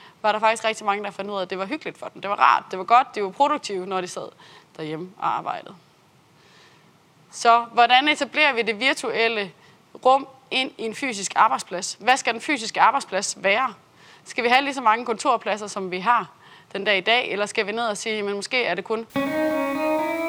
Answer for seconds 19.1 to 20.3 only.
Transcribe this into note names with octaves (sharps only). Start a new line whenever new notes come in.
C#4
D#4
C#4
D#4
E4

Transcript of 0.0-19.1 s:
var der faktisk rigtig mange, der fandt ud af, at det var hyggeligt for dem. Det var rart, det var godt, de var produktive, når de sad derhjemme og arbejdede. Så hvordan etablerer vi det virtuelle rum ind i en fysisk arbejdsplads? Hvad skal den fysiske arbejdsplads være? Skal vi have lige så mange kontorpladser, som vi har den dag i dag, eller skal vi ned og sige, men måske er det kun